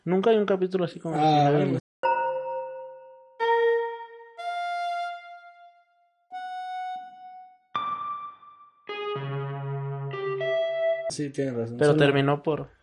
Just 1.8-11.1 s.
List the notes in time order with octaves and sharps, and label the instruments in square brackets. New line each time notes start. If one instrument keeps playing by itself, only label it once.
[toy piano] C5 A#5
[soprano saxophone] A#4
F5
[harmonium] F#5
[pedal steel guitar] D6
[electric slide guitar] G#4
C#3
G4
E5